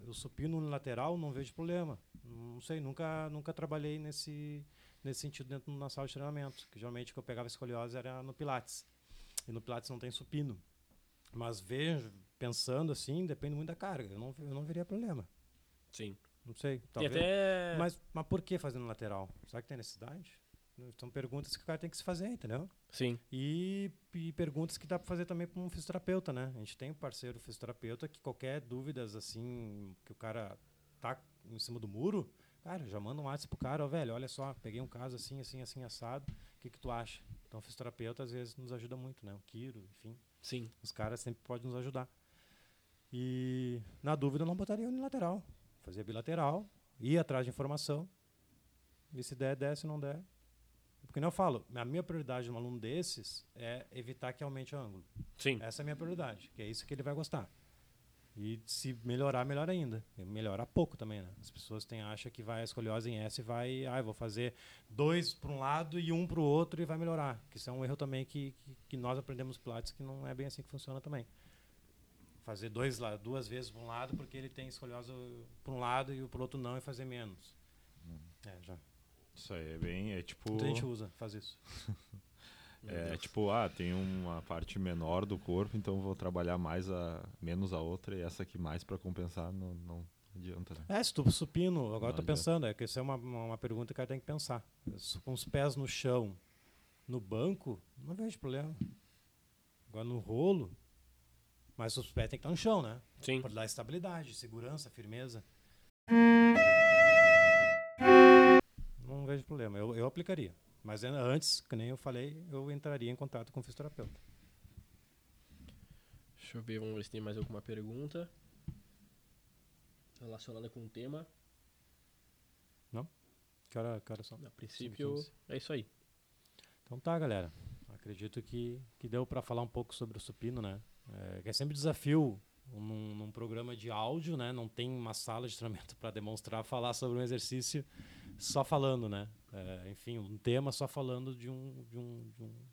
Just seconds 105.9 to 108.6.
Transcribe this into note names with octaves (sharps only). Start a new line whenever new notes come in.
A#3
E5
C4 F#4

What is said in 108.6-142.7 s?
Não vejo problema. Eu, eu aplicaria. Mas ainda antes, que nem eu falei, eu entraria em contato com o fisioterapeuta. Deixa eu ver, vamos ver se tem mais alguma pergunta relacionada com o tema. Hora, que hora são? A princípio, 5h15. é isso aí. Então tá, galera. Acredito que, que deu para falar um pouco sobre o supino, né? É, que é sempre desafio num, num programa de áudio, né? Não tem uma sala de treinamento para demonstrar, falar sobre um exercício só falando, né? É, enfim, um tema só falando de um, de, um, de, um,